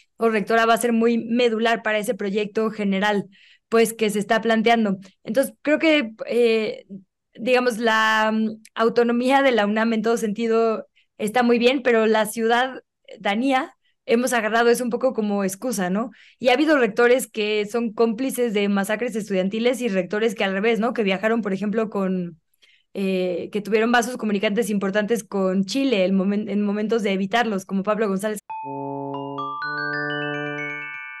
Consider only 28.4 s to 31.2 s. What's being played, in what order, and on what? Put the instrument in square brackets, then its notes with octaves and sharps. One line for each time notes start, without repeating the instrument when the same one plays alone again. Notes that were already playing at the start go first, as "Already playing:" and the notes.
[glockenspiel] A5
[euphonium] C#3
[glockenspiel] B5
D6
[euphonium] D3 [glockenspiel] F#6
[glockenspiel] G6
A6
F#7
E7
D7
D7
C#7
D7
E7
D7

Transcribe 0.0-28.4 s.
o rectora va a ser muy medular para ese proyecto general pues que se está planteando. Entonces, creo que, eh, digamos, la um, autonomía de la UNAM en todo sentido está muy bien, pero la ciudadanía hemos agarrado eso un poco como excusa, ¿no? Y ha habido rectores que son cómplices de masacres estudiantiles y rectores que al revés, ¿no? Que viajaron, por ejemplo, con eh, que tuvieron vasos comunicantes importantes con Chile en momentos de evitarlos, como Pablo González